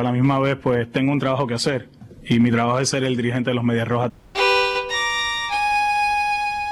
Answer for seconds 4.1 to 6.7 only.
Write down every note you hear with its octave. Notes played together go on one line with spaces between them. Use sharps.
G4 B4
A#5 D6
G#5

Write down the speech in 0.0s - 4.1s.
a la misma vez pues tengo un trabajo que hacer. Y mi trabajo es ser el dirigente de los Medias Rojas